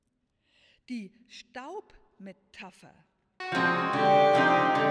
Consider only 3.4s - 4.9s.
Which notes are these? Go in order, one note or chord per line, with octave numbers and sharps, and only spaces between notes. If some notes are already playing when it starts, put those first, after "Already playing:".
Already playing: F#4
F3 G#3 C4
D3 G4
F3 G#3 C4 D#4
D3